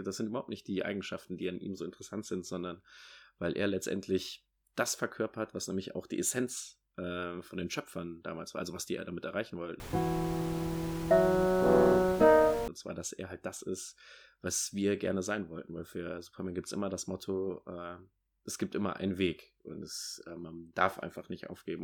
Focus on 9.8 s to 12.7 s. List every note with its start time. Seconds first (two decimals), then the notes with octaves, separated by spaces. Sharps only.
9.93 E3 F#4
11.11 F#3 E5
11.61 E2 G2 B2
12.20 A#3 D#4 A#4 D5